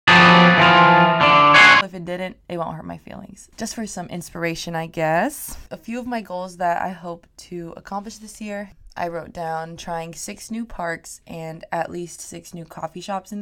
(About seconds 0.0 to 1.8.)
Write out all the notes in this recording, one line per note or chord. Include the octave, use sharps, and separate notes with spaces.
F3 F#3 B3 G4 G#4 A5
E3 F3 F4
D3 D4
C#5 F#5 G#5 C6